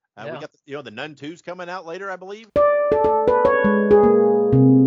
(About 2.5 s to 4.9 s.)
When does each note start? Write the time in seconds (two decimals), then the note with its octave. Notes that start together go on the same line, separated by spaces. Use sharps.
2.56 D5
2.92 A4
3.04 A4
3.28 B4
3.45 C#5
3.64 G#3
3.91 G#4
4.03 A#3
4.53 C3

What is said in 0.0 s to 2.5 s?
Uh, yeah. We got the, you know the Nun 2's coming out later, I believe.